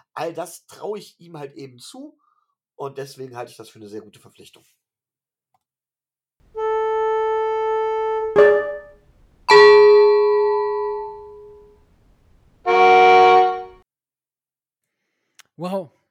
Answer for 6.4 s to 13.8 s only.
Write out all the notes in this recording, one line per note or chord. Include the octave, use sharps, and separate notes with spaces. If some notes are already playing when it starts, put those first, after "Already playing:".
A4
G#4 D5
G#4 A5 B5
F#4 A#4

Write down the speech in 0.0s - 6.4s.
All das traue ich ihm halt eben zu. Und deswegen halte ich das für eine sehr gute Verpflichtung.